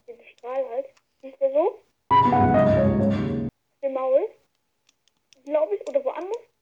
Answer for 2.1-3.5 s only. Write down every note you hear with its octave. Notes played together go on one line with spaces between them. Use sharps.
C#3 B5
B3
F#5
C#2
C#3 D#5
C#2
C#5
C#2
C#3 C#5
D#2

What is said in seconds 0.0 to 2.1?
Den Strahl halt. Siehst du so?